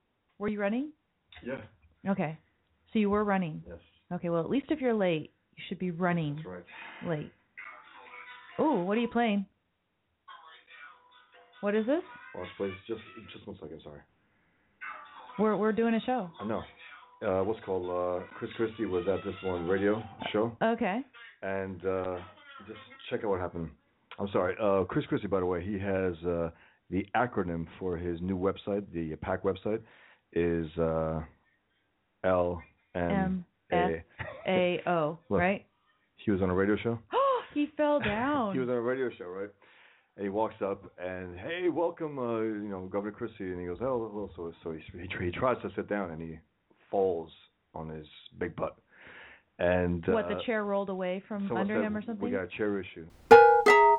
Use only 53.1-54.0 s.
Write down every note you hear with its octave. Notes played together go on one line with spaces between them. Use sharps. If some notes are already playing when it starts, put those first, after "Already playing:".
A#4 B4 G#5
G#4 E5 A#5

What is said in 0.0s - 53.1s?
Were you running? Yeah. Okay. So you were running. Yes. Okay, well, at least if you're late, you should be running That's right. late. Oh, what are you playing? What is this? Lost place. Just, just one second. Sorry. We're we're doing a show. I know. Uh, what's called? Uh, Chris Christie was at this one radio show, Okay. and uh, just check out what happened. I'm sorry. Uh, Chris Christie, by the way, he has uh, the acronym for his new website, the PAC website, is uh, L M A. A O, right? He was on a radio show. Oh, he fell down. he was on a radio show, right? And he walks up and hey, welcome, uh, you know, Governor Christie, and he goes, oh, well, so so he he, he tries to sit down and he falls on his big butt. And what uh, the chair rolled away from under said, him or something? We got a chair issue.